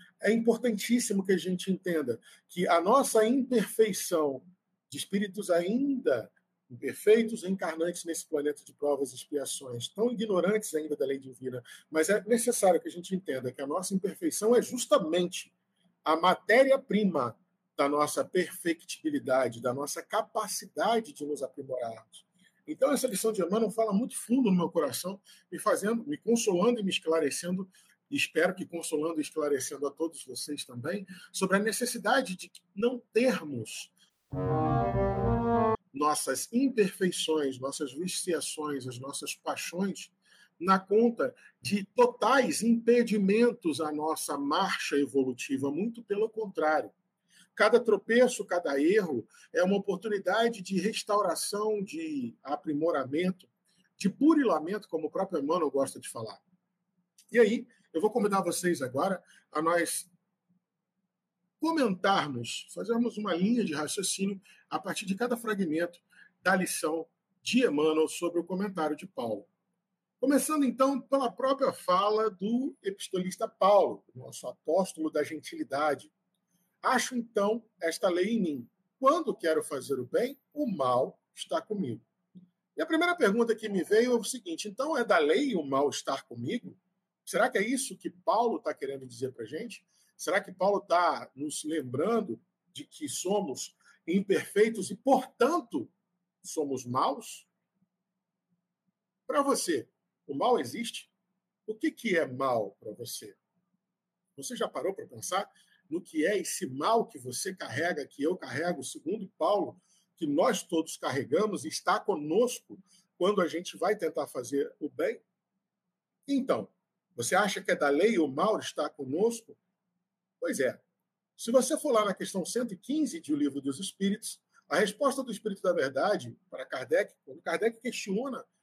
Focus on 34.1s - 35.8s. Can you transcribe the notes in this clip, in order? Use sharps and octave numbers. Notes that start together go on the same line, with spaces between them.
F#2 C#3
C3 D#3
B2 A#3
C2 C3
G3
B1 B2 G3
F#2
A#1 A#2 A#3
A#3
A2 A3